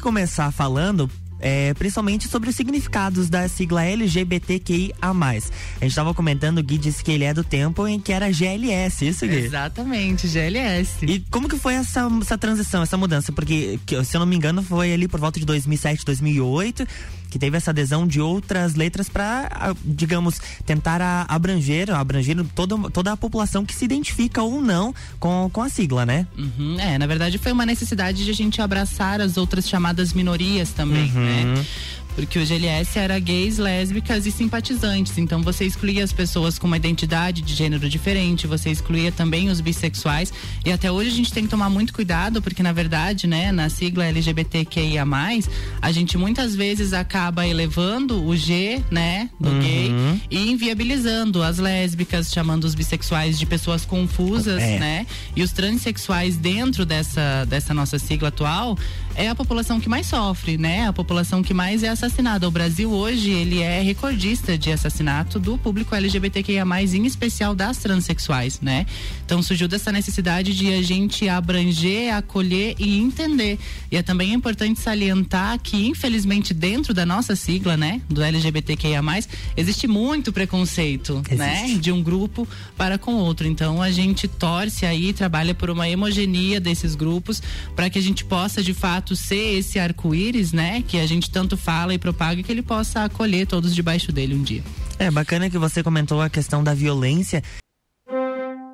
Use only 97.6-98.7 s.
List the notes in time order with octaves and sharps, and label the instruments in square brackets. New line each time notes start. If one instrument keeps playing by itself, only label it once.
[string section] C4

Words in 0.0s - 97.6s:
começar falando é, principalmente sobre os significados da sigla LGBTQIA+. A gente estava comentando, o Gui disse que ele é do tempo em que era GLS, isso Gui? Exatamente, GLS. E como que foi essa, essa transição, essa mudança? Porque, que, se eu não me engano, foi ali por volta de 2007, 2008, que teve essa adesão de outras letras para, digamos, tentar a- abranger, abranger toda, toda a população que se identifica ou não com, com a sigla, né? Uhum, é, na verdade foi uma necessidade de a gente abraçar as outras chamadas minorias também, Uhum. né? Porque o GLS era gays, lésbicas e simpatizantes. Então você excluía as pessoas com uma identidade de gênero diferente, você excluía também os bissexuais. E até hoje a gente tem que tomar muito cuidado, porque na verdade, né, na sigla LGBTQIA, a gente muitas vezes acaba elevando o G, né, do Uhum. gay e inviabilizando as lésbicas, chamando os bissexuais de pessoas confusas, É. né? E os transexuais dentro dessa, dessa nossa sigla atual é a população que mais sofre, né? A população que mais é assassinada. O Brasil hoje, ele é recordista de assassinato do público LGBTQIA+, em especial das transexuais, né? Então surgiu dessa necessidade de a gente abranger, acolher e entender. E é também importante salientar que, infelizmente, dentro da nossa sigla, né, do LGBTQIA+, existe muito preconceito, né? Existe. de um grupo para com outro. Então a gente torce aí, trabalha por uma hemogenia desses grupos para que a gente possa de fato ser esse arco-íris, né? Que a gente tanto fala e propaga que ele possa acolher todos debaixo dele um dia. É bacana que você comentou a questão da violência.